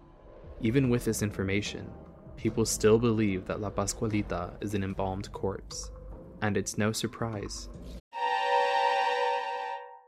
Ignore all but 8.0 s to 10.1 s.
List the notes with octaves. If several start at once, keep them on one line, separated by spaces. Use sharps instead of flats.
B4 C#5 G5 A5 A#5